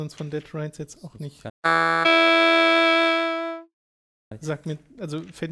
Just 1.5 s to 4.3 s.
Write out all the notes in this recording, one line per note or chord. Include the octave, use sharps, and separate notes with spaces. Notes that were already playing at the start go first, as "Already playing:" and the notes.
E3
E4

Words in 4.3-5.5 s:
Sagt mir, also fällt